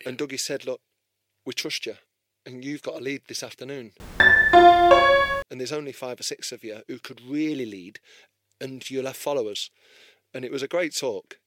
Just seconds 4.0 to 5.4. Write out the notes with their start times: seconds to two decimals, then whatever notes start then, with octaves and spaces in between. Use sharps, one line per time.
4.20 A6
4.53 F4
4.91 C#5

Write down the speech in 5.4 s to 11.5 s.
And there's only five or six of you who could really lead, and you'll have followers." And it was a great talk.